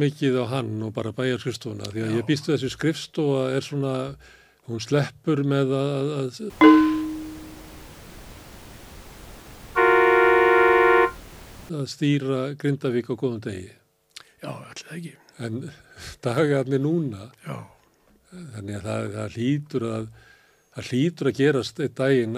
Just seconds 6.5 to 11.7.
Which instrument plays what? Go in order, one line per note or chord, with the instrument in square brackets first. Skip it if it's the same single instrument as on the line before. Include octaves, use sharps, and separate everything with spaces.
[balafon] D#4 A4
[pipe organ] F4 F#4 A#4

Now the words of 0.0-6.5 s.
mikið á hann og bara bæjar skrifstofuna því að Já. ég býstu þessi skrifstofa er svona, hún sleppur með að, að,